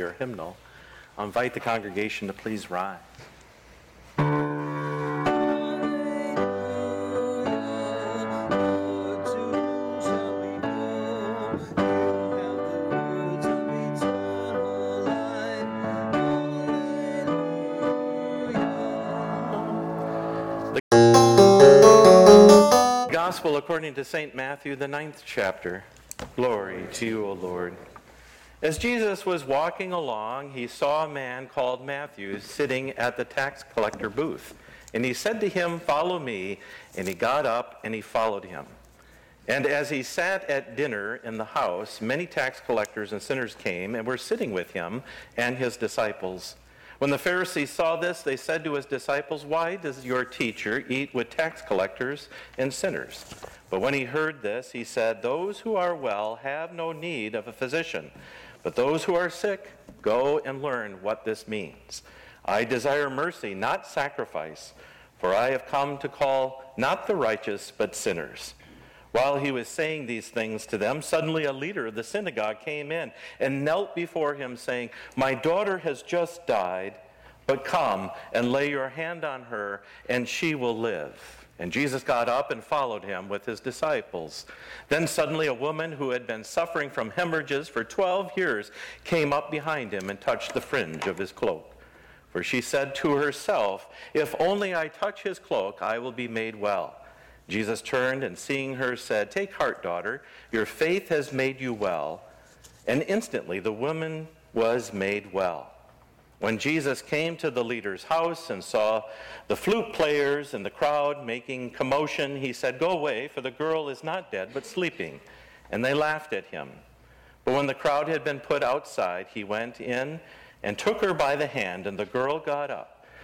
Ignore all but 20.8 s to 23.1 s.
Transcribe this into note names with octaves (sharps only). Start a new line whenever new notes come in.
A#2
C4
G3
C#3
A3
F#3
G#3
D4
B3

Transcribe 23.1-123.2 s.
Gospel according to St. Matthew, the ninth chapter. Glory to you, O Lord. As Jesus was walking along, he saw a man called Matthew sitting at the tax collector booth. And he said to him, Follow me. And he got up and he followed him. And as he sat at dinner in the house, many tax collectors and sinners came and were sitting with him and his disciples. When the Pharisees saw this, they said to his disciples, Why does your teacher eat with tax collectors and sinners? But when he heard this, he said, Those who are well have no need of a physician, but those who are sick, go and learn what this means. I desire mercy, not sacrifice, for I have come to call not the righteous, but sinners. While he was saying these things to them, suddenly a leader of the synagogue came in and knelt before him, saying, My daughter has just died, but come and lay your hand on her, and she will live. And Jesus got up and followed him with his disciples. Then suddenly a woman who had been suffering from hemorrhages for 12 years came up behind him and touched the fringe of his cloak. For she said to herself, If only I touch his cloak, I will be made well. Jesus turned and seeing her said, Take heart, daughter, your faith has made you well. And instantly the woman was made well. When Jesus came to the leader's house and saw the flute players and the crowd making commotion, he said, Go away, for the girl is not dead, but sleeping. And they laughed at him. But when the crowd had been put outside, he went in and took her by the hand, and the girl got up.